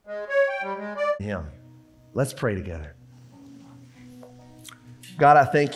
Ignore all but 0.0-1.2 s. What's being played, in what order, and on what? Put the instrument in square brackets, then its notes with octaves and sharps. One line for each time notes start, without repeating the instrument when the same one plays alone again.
[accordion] G#3
C#5
G5
G3
G#3
D5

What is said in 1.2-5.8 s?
Him. Let's pray together. God, I thank